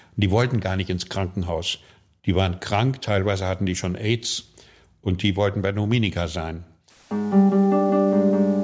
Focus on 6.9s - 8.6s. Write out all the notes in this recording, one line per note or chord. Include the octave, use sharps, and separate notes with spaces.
G#2
G3
G3
D4
D4
G#2
G#2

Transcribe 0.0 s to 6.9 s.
Die wollten gar nicht ins Krankenhaus. Die waren krank, teilweise hatten die schon AIDS und die wollten bei Dominika sein.